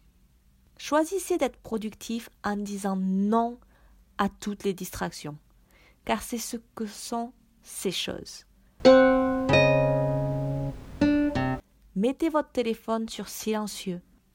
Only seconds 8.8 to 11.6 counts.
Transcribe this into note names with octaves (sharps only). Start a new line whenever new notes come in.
C4 F#5
C#3 D#5
D4
C3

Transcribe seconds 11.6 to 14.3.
Mettez votre téléphone sur silencieux